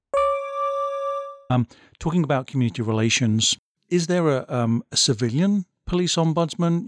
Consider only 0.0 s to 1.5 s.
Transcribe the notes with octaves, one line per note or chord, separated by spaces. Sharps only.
C#5 D6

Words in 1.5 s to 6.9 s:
Um, talking about community relations, is there a, um, a civilian police ombudsman.